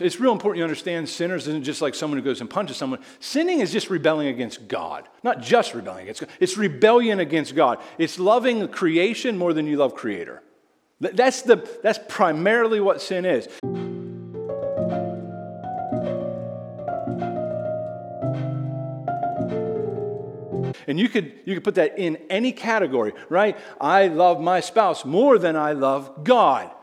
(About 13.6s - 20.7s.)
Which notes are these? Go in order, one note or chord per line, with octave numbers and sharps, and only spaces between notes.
A#2 F3 G4
A4
C#5
C#5
A2 F3 D#5
F5
F#5
F5
A#2 F3 D#5
D5
C#5
D5
D5
F5
E5
A#2 F3 F5
F5
D#5
D5
D#5
C3 D#3 E5
F5
F5
A#2 F3 D#5
A4
A4
G#4
G4
G#4
C3 F3 G4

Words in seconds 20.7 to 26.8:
And you could, you could put that in any category, right? I love my spouse more than I love God.